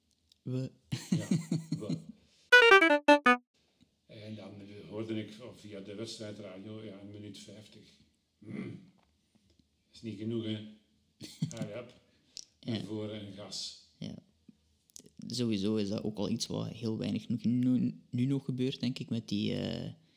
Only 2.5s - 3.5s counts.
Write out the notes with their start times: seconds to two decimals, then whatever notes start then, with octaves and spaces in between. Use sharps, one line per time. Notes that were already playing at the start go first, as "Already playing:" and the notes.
2.53 B4
2.62 A#4
2.71 G4
2.81 E4
2.90 D4
3.08 D4
3.26 B3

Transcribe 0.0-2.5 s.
we. Ja, we.